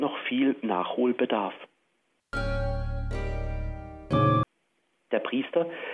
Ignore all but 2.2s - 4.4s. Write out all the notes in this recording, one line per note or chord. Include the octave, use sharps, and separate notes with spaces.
D1 C#4 C#5 G5 F6
D#3 G3 G4
D#2 A#2 C#3 F#3 C4 C#4 C#5 D6